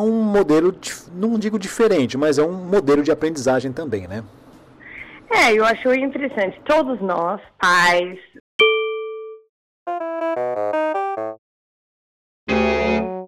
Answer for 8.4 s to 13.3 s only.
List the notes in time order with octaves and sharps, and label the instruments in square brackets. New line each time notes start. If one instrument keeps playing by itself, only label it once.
[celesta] A4 D6 D7 G7
[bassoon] F4
E4
E4
B2
G#2
D#4
G4
A2
[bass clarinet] D2 [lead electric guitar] C#3 G#4 [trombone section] A3 [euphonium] G4
[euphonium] F#3